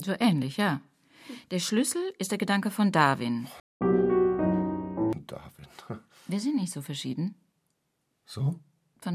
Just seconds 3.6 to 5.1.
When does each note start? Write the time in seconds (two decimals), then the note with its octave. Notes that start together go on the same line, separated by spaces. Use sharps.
3.81 C2 B2 F#3 G4
4.10 F#4
4.39 F#2 E3 D#4
4.97 A2 E3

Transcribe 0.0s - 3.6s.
So ähnlich, ja. Der Schlüssel ist der Gedanke von Darwin.